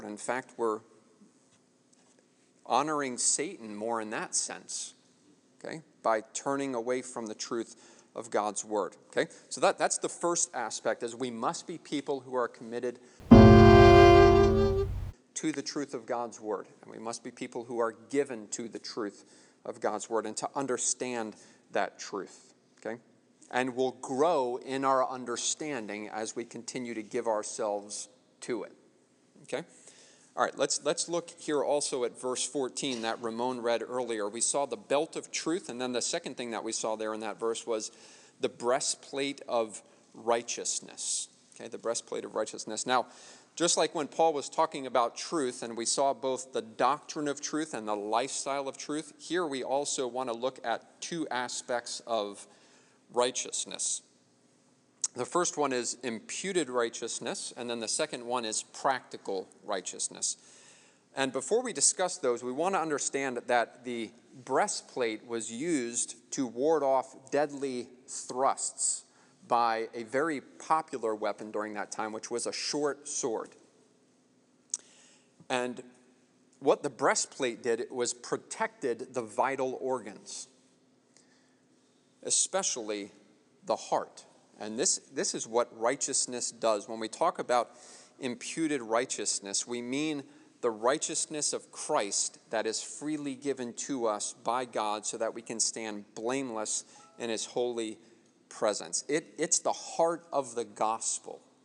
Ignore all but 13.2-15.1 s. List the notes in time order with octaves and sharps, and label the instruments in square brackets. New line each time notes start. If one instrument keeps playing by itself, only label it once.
[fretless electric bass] F#1 B1 [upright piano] A2 [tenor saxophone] F4 [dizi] G4